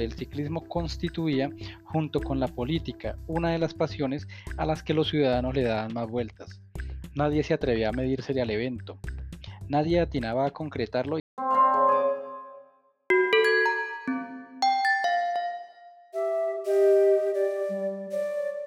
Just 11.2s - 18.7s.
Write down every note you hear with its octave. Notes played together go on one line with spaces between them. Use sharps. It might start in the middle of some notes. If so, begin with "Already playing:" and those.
C4
C4 D4 F5
C#3
G#4 D6
F#4
A4
G#6
A#5
C4
G5
A6
F5
F5
G4 E5
G4 D#5
G4 D5
G3
C#5 D5